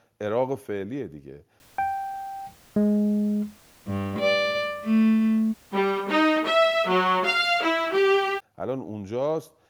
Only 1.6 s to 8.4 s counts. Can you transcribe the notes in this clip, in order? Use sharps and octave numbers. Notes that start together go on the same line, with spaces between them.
G5
G#3
G2
D5
A3
G3
D#4
E5
F#3
F5
E4
G4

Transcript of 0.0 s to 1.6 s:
عراق فعلیه دیگه.